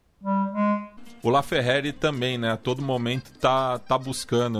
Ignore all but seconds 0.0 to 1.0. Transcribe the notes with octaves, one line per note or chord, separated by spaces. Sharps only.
G3
G#3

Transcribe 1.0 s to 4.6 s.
o LaFerrari também, né, a todo momento tá, tá buscando,